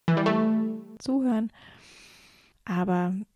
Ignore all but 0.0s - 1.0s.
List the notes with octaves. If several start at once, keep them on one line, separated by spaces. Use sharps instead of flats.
E3
G3
A3